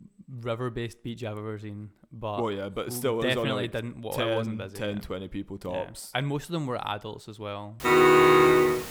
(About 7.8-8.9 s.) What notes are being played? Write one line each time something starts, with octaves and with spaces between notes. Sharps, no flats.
E2 B2 D#3